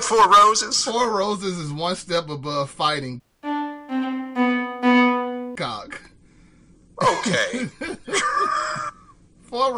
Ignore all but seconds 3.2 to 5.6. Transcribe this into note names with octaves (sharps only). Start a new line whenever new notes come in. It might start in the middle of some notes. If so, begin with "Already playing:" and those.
D4
C4
B3
B3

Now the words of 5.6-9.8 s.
cock. Okay. Four